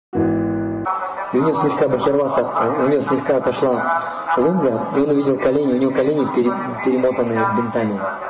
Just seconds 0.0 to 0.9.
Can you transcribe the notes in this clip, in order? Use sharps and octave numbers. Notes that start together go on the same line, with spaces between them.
G#1 G#2 E3 B3 F#4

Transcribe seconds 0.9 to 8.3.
и у него слегка Бахирваса, у него слегка пошла лунга, и он увидел колени, у него колени пере, перемотаны бинтами,